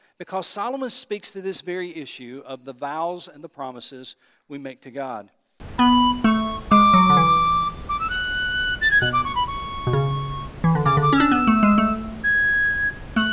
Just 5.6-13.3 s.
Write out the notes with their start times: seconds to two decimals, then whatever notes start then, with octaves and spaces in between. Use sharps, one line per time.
5.78 B3 B5
6.24 A3 C#6
6.71 G#3 D6
6.94 F#3
7.10 D3
7.17 E3
7.89 D6
8.00 E6
8.10 F#6
8.82 A6
8.91 G#6
9.01 B2 F#6
9.13 D6
9.25 C#6
9.36 B5
9.47 C#6
9.87 B2
9.93 C#3
10.64 E3
10.75 D3
10.85 C#3 D6
10.97 D3 D6
11.13 C#4
11.17 D4 E6
11.31 B3
11.47 A3
11.63 G#3
11.78 A3
12.24 G#6
13.16 A3 F#6